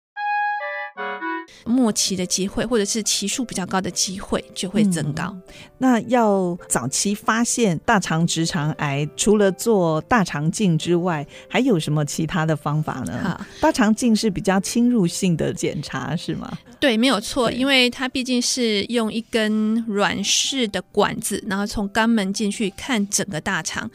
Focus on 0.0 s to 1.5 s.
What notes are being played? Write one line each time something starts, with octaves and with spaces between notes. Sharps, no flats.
G#5
D5 G#5 B5
G3 A#3 G#4 A#4 C#5 F#5
E4 F#4